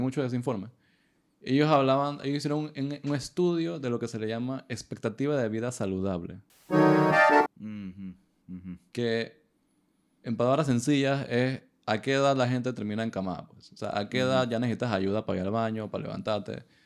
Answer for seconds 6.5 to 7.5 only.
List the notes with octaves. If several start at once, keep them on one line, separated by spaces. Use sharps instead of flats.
D3 D#3 F#3 D#4 C#5
D5 D#5 F5 G5 A5
D4 F#4 A4 A#4 E5 A5